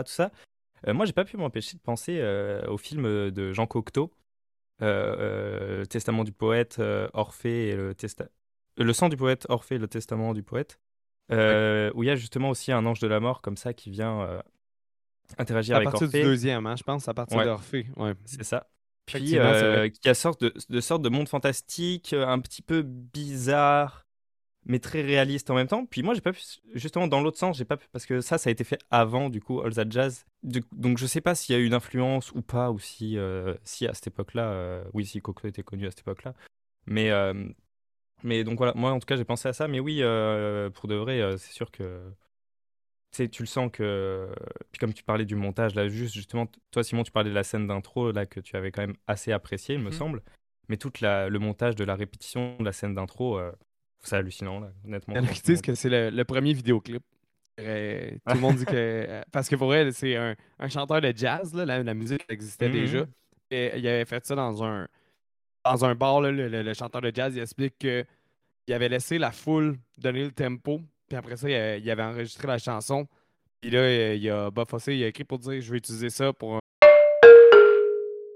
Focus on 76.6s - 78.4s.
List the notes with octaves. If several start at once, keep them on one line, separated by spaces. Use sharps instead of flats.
D5
A#4
G#4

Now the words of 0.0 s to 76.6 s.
Tout ça. Moi, j'ai pas pu m'empêcher de penser au film de Jean Cocteau, Testament du poète, Orphée et le testa- euh, le sang du poète, Orphée le testament du poète, euh, où il y a justement aussi un ange de la mort comme ça qui vient euh, interagir À avec partir du Orphée. deuxième, hein, je pense, à partir Ouais. d'Orphée. Ouais. C'est ça. Puis, euh, qui a sorte de, de sorte de monde fantastique, euh, un petit peu bizarre, mais très réaliste en même temps. Puis moi, j'ai pas pu, justement, dans l'autre sens, j'ai pas pu, parce que ça, ça a été fait avant, du coup, All That Jazz. Donc, je sais pas s'il y a eu une influence ou pas, ou si, si à cette époque-là, oui, si Coco était connu à cette époque-là. Mais, mais donc voilà, moi, en tout cas, j'ai pensé à ça. Mais oui, euh, pour de vrai, euh, c'est sûr que. Tu le sens que. Puis comme tu parlais du montage, là, juste justement, toi, Simon, tu parlais de la scène d'intro, là, que tu avais quand même assez apprécié, il me Mhm. semble. Mais tout le montage de la répétition de la scène d'intro, euh, c'est hallucinant, là, honnêtement. Il y en a qui disent que c'est le, le premier vidéoclip? Euh, tout le monde dit que. Parce que pour elle, c'est un, un chanteur de jazz, là, la, la musique existait Mhm. déjà. Et il avait fait ça dans un, dans un bar, là, le, le- le chanteur de jazz. Il explique qu'il avait laissé la foule donner le tempo. Puis après ça, il, avait enregistré la chanson. Puis là, il a Bob il a écrit pour dire Je vais utiliser ça pour